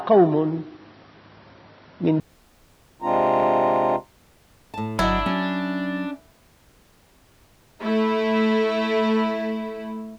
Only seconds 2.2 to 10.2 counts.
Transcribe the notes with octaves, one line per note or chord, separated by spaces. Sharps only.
C3 G#3 C4 D4 F4 A#5
A2 A5
G1 F#3 D4 E4 D#5
F#3 C#4
A3 E4